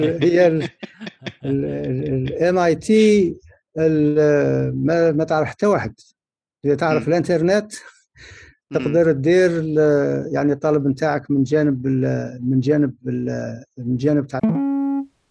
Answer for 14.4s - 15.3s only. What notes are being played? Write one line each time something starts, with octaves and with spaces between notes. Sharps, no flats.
A3
E3
C#4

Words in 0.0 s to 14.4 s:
ال هي ال MIT ما, ما تعرف حتى واحد إذا تعرف الإنترنت تقدر تدير يعني الطلب نتاعك من جانب من جانب من جانب تاع